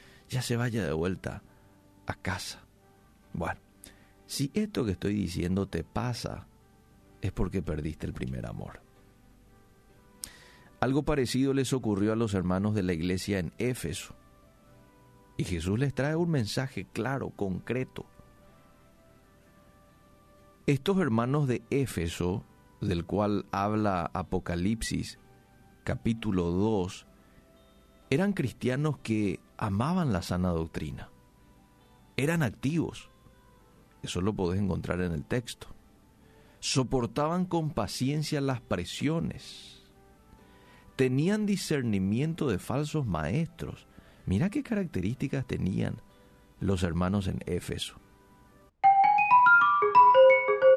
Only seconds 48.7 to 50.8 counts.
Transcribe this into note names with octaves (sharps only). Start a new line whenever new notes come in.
G5
G#5
D#7
B5
F6
D6
G#4
B5
C5
C#7
G#4
C5